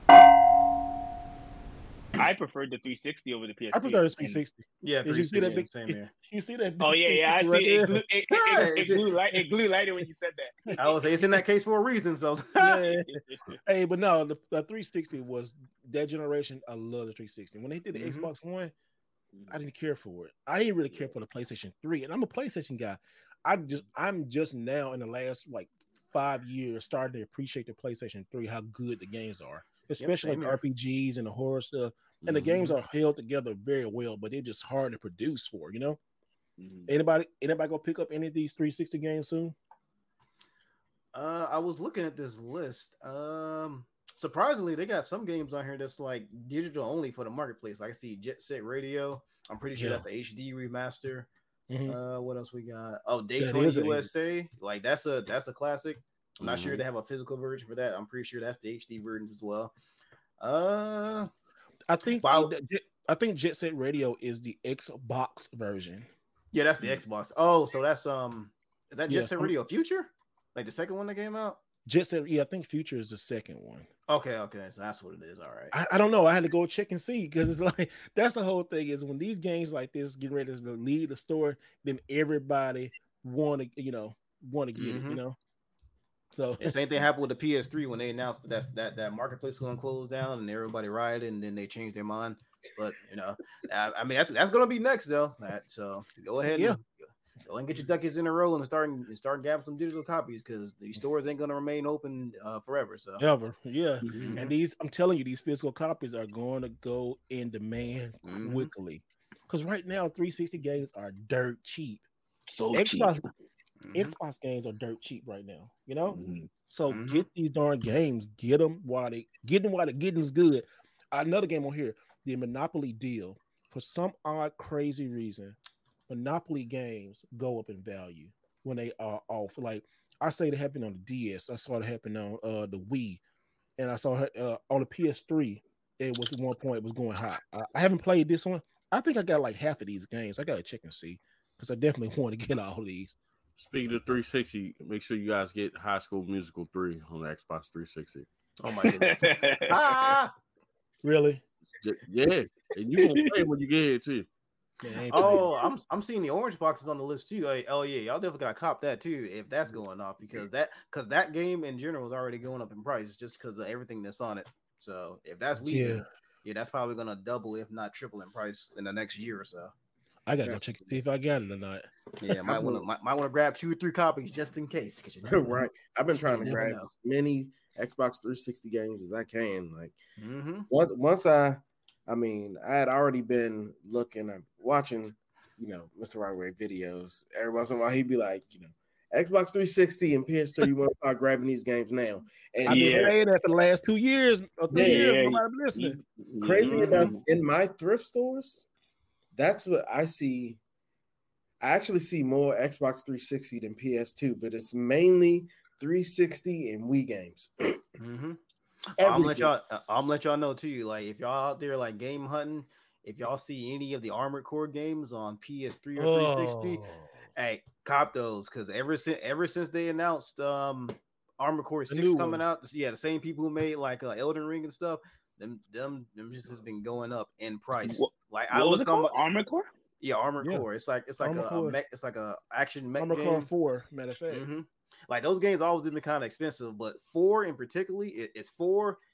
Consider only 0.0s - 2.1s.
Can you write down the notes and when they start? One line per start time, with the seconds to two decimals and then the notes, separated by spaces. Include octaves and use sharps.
0.09 C#4 F5 F#5 A#5 C6